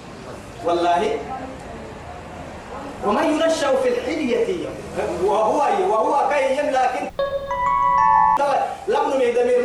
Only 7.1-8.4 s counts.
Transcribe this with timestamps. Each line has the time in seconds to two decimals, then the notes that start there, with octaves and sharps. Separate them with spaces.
7.19 C#5
7.51 B5
7.66 C#6
7.82 B5
7.98 A5
8.14 G#5